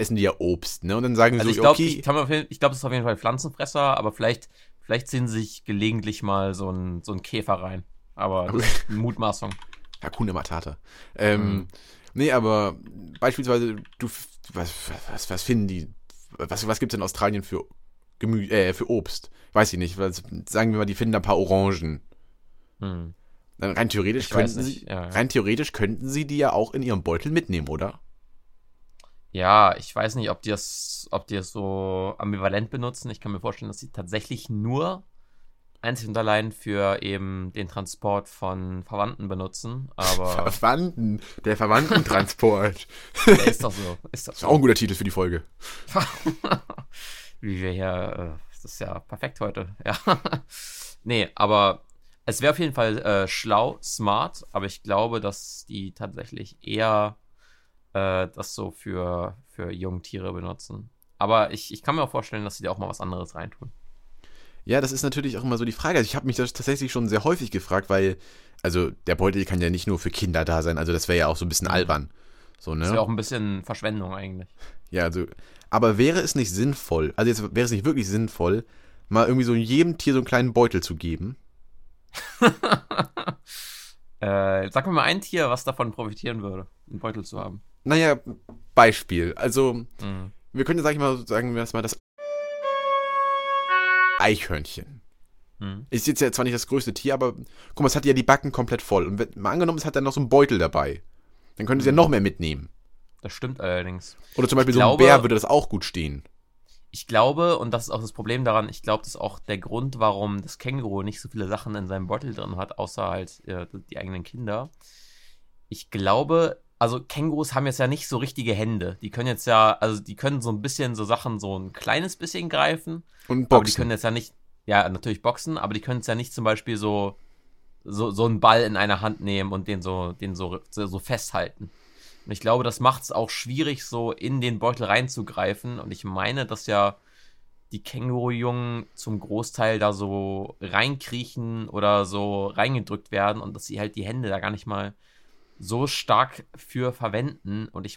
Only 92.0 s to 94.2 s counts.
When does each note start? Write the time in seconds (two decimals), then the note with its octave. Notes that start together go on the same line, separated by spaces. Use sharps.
92.20 D5
92.63 C#5
93.70 F#4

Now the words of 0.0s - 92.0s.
essen die ja Obst, ne? Und dann sagen also so, ich glaub, okay. Ich, ich glaube, das ist auf jeden Fall Pflanzenfresser, aber vielleicht, vielleicht ziehen sie sich gelegentlich mal so ein, so ein Käfer rein. Aber Mutmaßung. Hakuna Matata. Ähm, mhm. Nee, aber beispielsweise, du, was, was, was finden die was, was gibt es in Australien für, Gemü äh, für Obst? Weiß ich nicht. Was, sagen wir mal, die finden da ein paar Orangen. Hm. Rein theoretisch ich könnten sie, ja. rein theoretisch könnten sie die ja auch in ihrem Beutel mitnehmen, oder? Ja, ich weiß nicht, ob die das, ob die das so ambivalent benutzen. Ich kann mir vorstellen, dass sie tatsächlich nur einzig und allein für eben den Transport von Verwandten benutzen. Aber Verwandten, der Verwandtentransport. ja, ist doch so. Ist, das ist auch ein guter Titel für die Folge. Wie wir hier, äh, das ist ja perfekt heute. Ja. nee, aber es wäre auf jeden Fall äh, schlau, smart, aber ich glaube, dass die tatsächlich eher äh, das so für, für Jungtiere benutzen. Aber ich, ich kann mir auch vorstellen, dass sie da auch mal was anderes reintun. Ja, das ist natürlich auch immer so die Frage. Also ich habe mich das tatsächlich schon sehr häufig gefragt, weil, also der Beutel kann ja nicht nur für Kinder da sein, also das wäre ja auch so ein bisschen mhm. albern. So, ne? Das wäre auch ein bisschen Verschwendung eigentlich. Ja, also, aber wäre es nicht sinnvoll, also jetzt wäre es nicht wirklich sinnvoll, mal irgendwie so jedem Tier so einen kleinen Beutel zu geben? äh, sag mir mal ein Tier, was davon profitieren würde, einen Beutel zu haben. Naja, Beispiel. Also, mhm. wir können, sag ich mal, sagen wir mal das